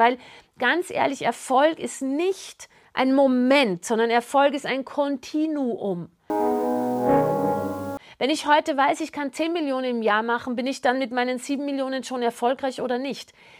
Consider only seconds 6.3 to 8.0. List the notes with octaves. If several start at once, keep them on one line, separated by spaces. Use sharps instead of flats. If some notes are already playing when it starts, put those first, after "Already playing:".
Already playing: G#3 D#4
B3
B3
B2
G#3
D#3 C#4
G2
G#3
G2